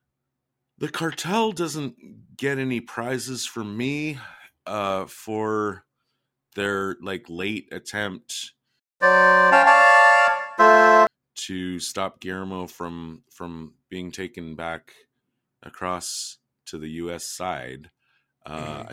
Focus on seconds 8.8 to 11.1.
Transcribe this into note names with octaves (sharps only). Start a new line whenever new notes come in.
F#3 C5 D5
C#4 F5 G5 A5
C#5 D5 F5 A5
A3 F4 C5 E5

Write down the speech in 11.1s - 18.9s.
to stop Guillermo from from being taken back across to the U.S. side. Uh, mm-hmm.